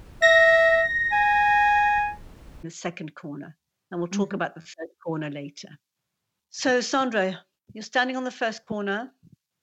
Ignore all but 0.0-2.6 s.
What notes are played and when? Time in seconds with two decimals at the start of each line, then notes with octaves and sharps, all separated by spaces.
0.22 E5 A#6
1.12 G#5